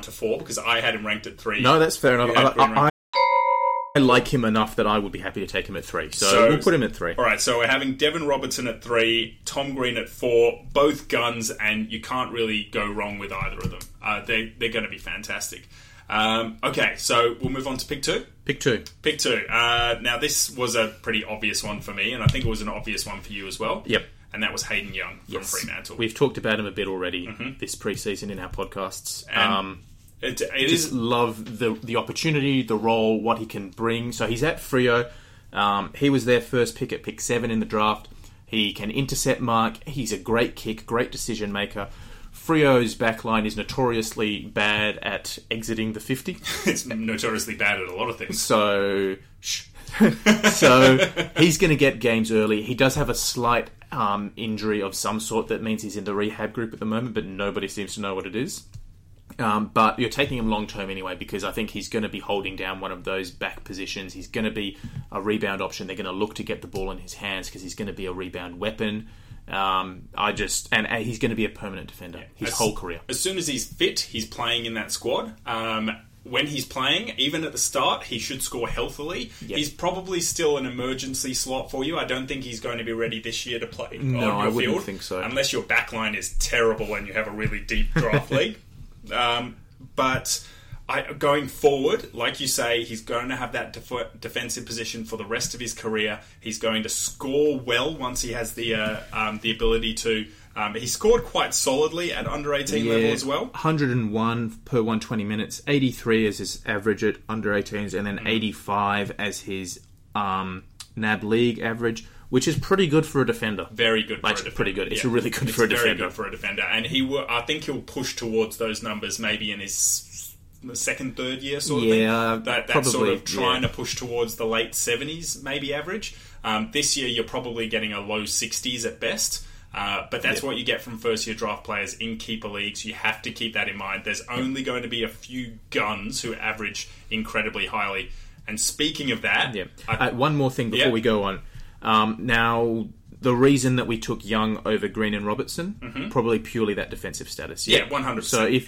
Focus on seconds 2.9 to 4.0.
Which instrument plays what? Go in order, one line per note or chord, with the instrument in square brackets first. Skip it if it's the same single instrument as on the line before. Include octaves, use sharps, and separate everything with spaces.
[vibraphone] C5 C#5 A#5 B5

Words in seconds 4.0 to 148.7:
I like him enough that I would be happy to take him at three. So, So- we'll put him at three. All right, so we're having Deven Robertson at three, Tom Green at four, both guns, and you can't really go wrong with either of them. Uh, they, they're going to be fantastic. Um, okay, so we'll move on to pick two. Pick two. Pick two. Uh, now, this was a pretty obvious one for me, and I think it was an obvious one for you as well. Yep. And that was Hayden Young from Fremantle. We've talked about him a bit already this preseason in our podcasts. And um, it, it just is love the the opportunity, the role, what he can bring. So he's at Freo. Um, he was their first pick at pick seven in the draft. He can intercept mark. He's a great kick, great decision maker. Freo's backline is notoriously bad at exiting the 50. it's notoriously bad at a lot of things. So, so he's going to get games early. He does have a slight um, injury of some sort that means he's in the rehab group at the moment, but nobody seems to know what it is. Um, but you're taking him long term anyway because I think he's going to be holding down one of those back positions. He's going to be a rebound option. They're going to look to get the ball in his hands because he's going to be a rebound weapon. Um, I just and, and he's going to be a permanent defender his As- whole career. As soon as he's fit, he's playing in that squad. Um, when he's playing, even at the start, he should score healthily. He's probably still an emergency slot for you. I don't think he's going to be ready this year to play No, on your I wouldn't field, think so. Unless your backline is terrible and you have a really deep draft league. Um, but I, going forward, like you say, he's going to have that def- defensive position for the rest of his career. He's going to score well once he has the uh, um, the ability to. Um, he scored quite solidly at under eighteen level as well. 101 per 120 minutes, 83 as his average at under 18s, and Mm. then 85 as his um, NAB league average, which is pretty good for a defender. Very good. For Like, a defender. pretty good. It's Yeah. really good It's for a very defender. good for a defender, and he will. I think he'll push towards those numbers maybe in his second, third year sort of Yeah, thing. That, that sort of trying yeah. to push towards the late seventies, maybe average. Um, this year, you're probably getting a low sixties at best. Uh, but that's what you get from first year draft players in keeper leagues. You have to keep that in mind. There's only going to be a few guns who average incredibly highly. And speaking of that, Yeah. I- Uh, one more thing before Yeah. we go on. Um, now, the reason that we took Young over Green and Robertson, probably purely that defensive status. Mm-hmm. Yeah, 100%. So if